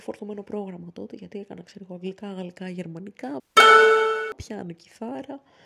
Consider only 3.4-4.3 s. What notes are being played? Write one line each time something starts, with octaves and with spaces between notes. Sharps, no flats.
A4 F#6